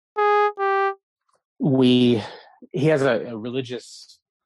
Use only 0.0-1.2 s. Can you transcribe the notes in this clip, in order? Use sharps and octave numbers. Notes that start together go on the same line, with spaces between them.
G#4
G4